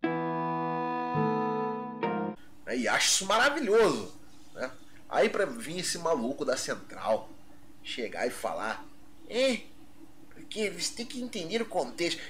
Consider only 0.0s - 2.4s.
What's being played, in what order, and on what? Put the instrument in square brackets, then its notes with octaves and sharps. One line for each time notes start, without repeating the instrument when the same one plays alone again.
[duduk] E3 [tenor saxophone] B3 [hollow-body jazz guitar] E4
[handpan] D#3 A3 [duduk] A4
[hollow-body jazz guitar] G#2 F3 A#4 [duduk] F4